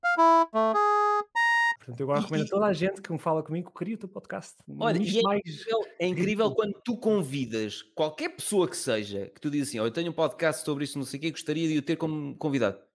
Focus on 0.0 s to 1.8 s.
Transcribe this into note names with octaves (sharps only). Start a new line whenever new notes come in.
F5
E4
A3
G#4
A#5